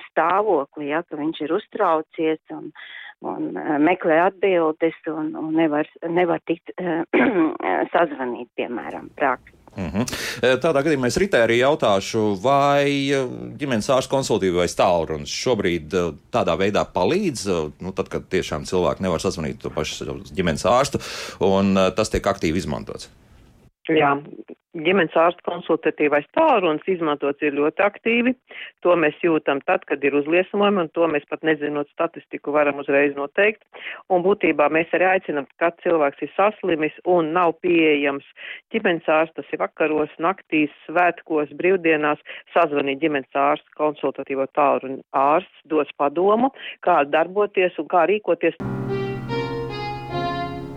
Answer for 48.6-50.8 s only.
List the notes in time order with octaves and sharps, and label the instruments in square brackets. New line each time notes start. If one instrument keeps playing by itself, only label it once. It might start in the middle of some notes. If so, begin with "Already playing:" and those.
Already playing: [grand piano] C2 A#2 G3 C#4
[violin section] G4
[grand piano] C3 F3 A#3 C#4 F4 [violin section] A#4
[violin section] G#4
[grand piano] G1 F2 C#3 F3 [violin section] F4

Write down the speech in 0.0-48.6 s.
stāvokli, ja, ka viņš ir uztraucies un, un uh, meklē atbildes un, un nevar, nevar tikt uh, sazvanīt, piemēram, praksi. Mm -hmm. Tādā gadījumā es Ritē arī jautāšu, vai ģimenes ārsta konsultīva vai tālrunis šobrīd tādā veidā palīdz, nu, tad, kad tiešām cilvēki nevar sazvanīt to pašu ģimenes ārstu, un tas tiek aktīvi izmantots. Jā, ģimenes ārsta konsultatīvais tālrunis izmantots ir ļoti aktīvi. To mēs jūtam tad, kad ir uzliesmojumi, un to mēs pat nezinot statistiku varam uzreiz noteikt. Un būtībā mēs arī aicinam, kad cilvēks ir saslimis un nav pieejams ģimenes ārstas ir vakaros, naktīs, svētkos, brīvdienās, sazvanīt ģimenes ārsta konsultatīvo tālruni ārsts, dos padomu, kā darboties un kā rīkoties